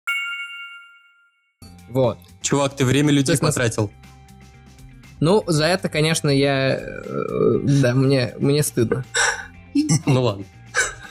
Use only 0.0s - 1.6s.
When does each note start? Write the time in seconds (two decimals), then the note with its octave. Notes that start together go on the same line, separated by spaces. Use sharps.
0.07 F6 C#7 F7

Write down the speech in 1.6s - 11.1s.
Вот. Чувак, ты время людей потратил. Ну, за это, конечно, я... Э, да, мне, мне стыдно. Ну ладно.